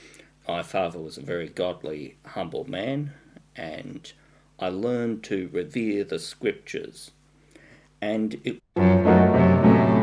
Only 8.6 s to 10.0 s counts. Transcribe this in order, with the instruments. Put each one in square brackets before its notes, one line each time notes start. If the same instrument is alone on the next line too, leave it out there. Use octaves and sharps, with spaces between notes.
[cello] F#2 [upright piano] F3
[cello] F#2 [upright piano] A3 D#4 F#4 A#4
[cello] F#2 [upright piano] C3
[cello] A2 [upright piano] F#3 A3 C#4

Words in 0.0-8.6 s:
My father was a very godly, humble man, and I learned to revere the scriptures. And it